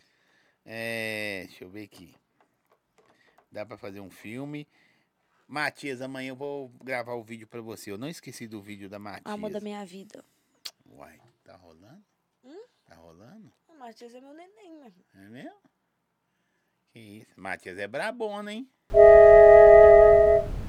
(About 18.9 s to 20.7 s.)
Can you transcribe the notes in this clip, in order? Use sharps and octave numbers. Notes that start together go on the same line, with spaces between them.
G#4 D#5 E5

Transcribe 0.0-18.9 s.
É, deixa eu ver aqui. Dá pra fazer um filme. Matias, amanhã eu vou gravar o vídeo pra você. Eu não esqueci do vídeo da Matias. Amor da minha vida. Uai, tá rolando? Hum? Tá rolando? O Matias é meu neném, mesmo. É mesmo? Que isso. Matias é brabona, hein?